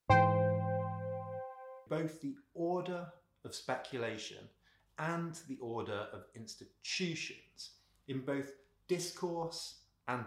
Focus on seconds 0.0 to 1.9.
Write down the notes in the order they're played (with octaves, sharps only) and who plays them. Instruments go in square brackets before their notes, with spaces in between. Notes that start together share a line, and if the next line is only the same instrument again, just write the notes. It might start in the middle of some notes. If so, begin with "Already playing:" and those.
[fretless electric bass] G#2 E3 [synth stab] C5 G5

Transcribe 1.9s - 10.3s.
both the order of speculation and the order of institutions, in both discourse and